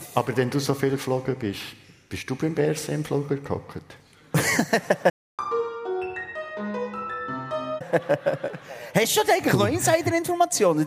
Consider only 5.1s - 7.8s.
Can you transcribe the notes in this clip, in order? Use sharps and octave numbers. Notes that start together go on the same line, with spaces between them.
D6
A#4
F#4
E7
A#6
D#5
G#3
B4
E6
A6
C3
D#5